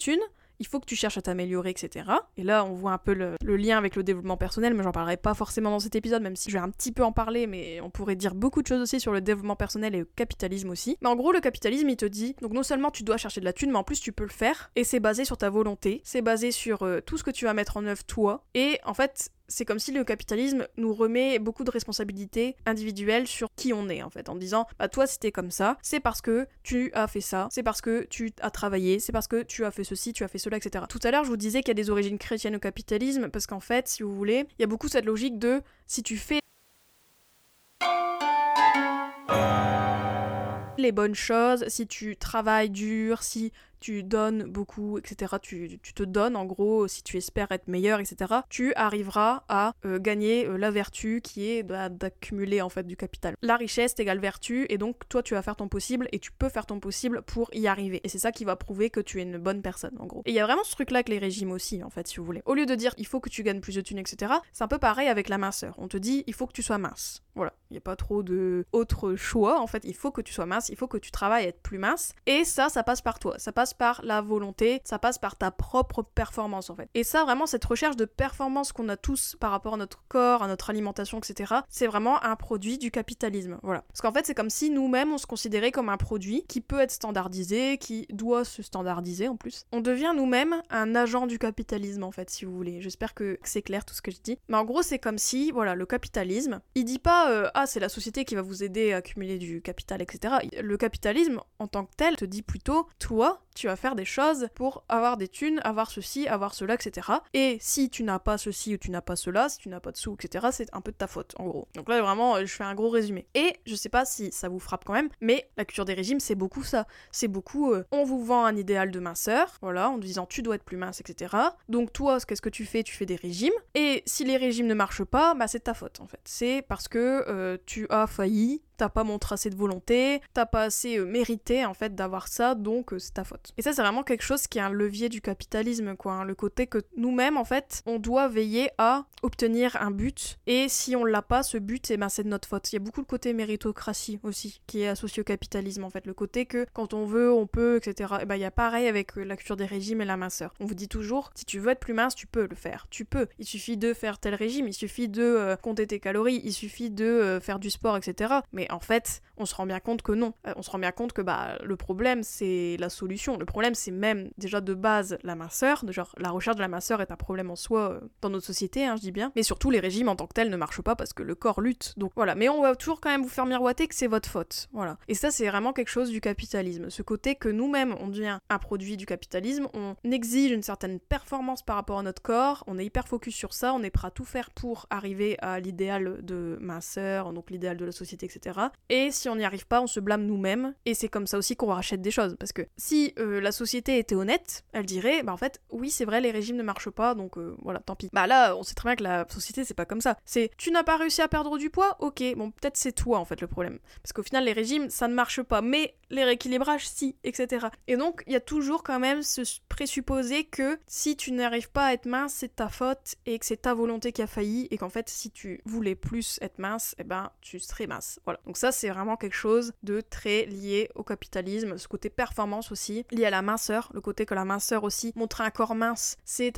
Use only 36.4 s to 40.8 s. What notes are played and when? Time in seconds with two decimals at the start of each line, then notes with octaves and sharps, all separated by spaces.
37.81 F4 C#6 D6
38.21 D4
38.56 G#4 A5 B5
38.74 C#4
39.29 F1 A#1 G#2 C#5 E5 F#5 G5 D#6